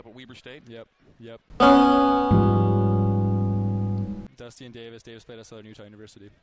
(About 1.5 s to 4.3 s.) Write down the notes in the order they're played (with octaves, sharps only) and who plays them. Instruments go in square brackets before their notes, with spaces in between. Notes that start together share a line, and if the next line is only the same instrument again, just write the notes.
[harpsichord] B3 C#4
[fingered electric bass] G#2 F3 G3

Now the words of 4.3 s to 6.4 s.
Dusty and Davis. Davis played at Southern Utah University.